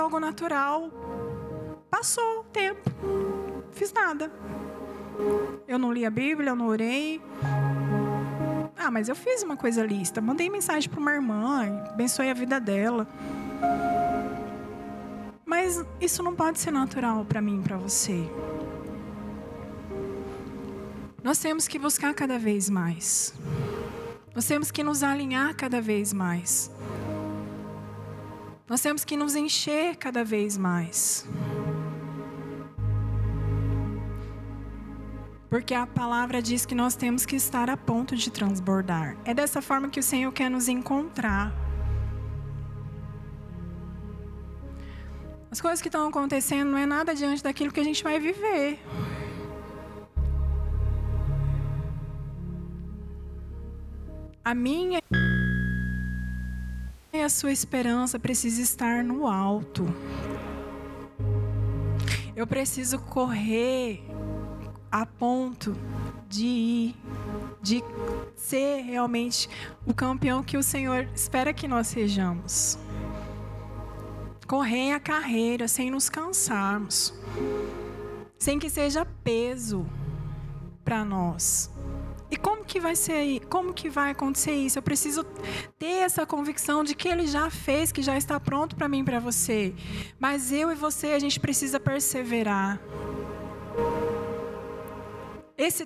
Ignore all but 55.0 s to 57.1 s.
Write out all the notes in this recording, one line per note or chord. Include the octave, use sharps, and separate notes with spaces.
B1 G#6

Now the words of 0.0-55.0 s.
algo natural. Passou o tempo. Fiz nada. Eu não li a Bíblia, eu não orei. Ah, mas eu fiz uma coisa lista. Mandei mensagem para uma irmã, abençoei a vida dela. Mas isso não pode ser natural para mim, para você. Nós temos que buscar cada vez mais. Nós temos que nos alinhar cada vez mais. Nós temos que nos encher cada vez mais. Porque a palavra diz que nós temos que estar a ponto de transbordar. É dessa forma que o Senhor quer nos encontrar. As coisas que estão acontecendo não é nada diante daquilo que a gente vai viver. A minha